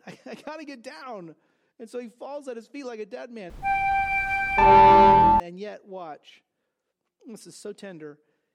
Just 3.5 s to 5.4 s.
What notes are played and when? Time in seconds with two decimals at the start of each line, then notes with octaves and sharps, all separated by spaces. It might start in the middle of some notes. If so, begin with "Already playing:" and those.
3.63 G5
4.58 E1 G3 A5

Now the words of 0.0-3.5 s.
I, I got to get down. And so he falls at his feet like a dead man.